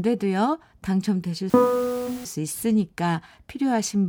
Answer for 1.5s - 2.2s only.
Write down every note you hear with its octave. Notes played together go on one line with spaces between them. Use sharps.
B3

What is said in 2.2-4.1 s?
수 있으니까 필요하신